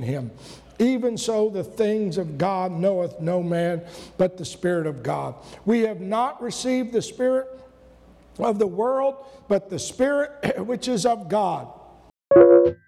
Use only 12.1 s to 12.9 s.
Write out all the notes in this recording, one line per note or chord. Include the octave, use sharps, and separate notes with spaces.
F4 B4 C#5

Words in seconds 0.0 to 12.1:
him? Even so, the things of God knoweth no man but the Spirit of God. We have not received the Spirit of the world, but the Spirit which is of God,